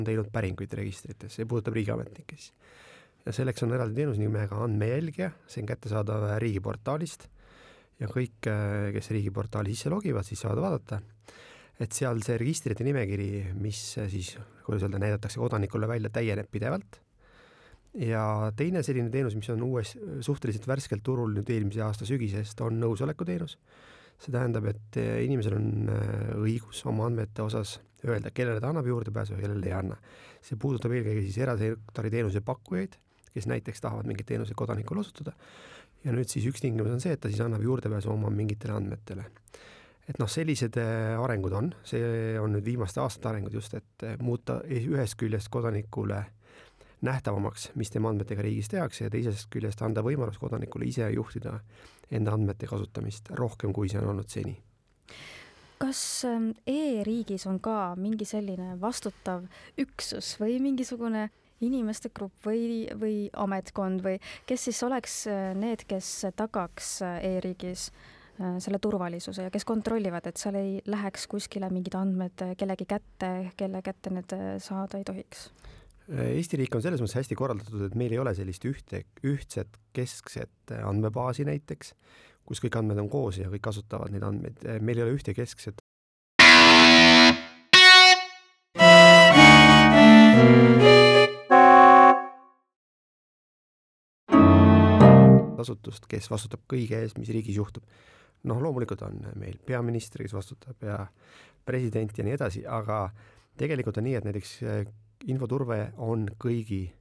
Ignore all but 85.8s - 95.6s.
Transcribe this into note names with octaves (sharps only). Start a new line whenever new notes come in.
E2
F#4
F3 E5 B5
D2 D3 D#4 F#5 G#5 C#6
A3 D4 E5
B2 A#3
G#4 D5
C4 F#4 C#5
F#2 D#3 A3 C#4 D#4 E4
C2 G4 D#5 F5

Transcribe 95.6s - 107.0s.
asutust, kes vastutab kõige eest, mis riigis juhtub. noh, loomulikult on meil peaminister, kes vastutab ja president ja nii edasi, aga tegelikult on nii, et näiteks eh, infoturve on kõigi,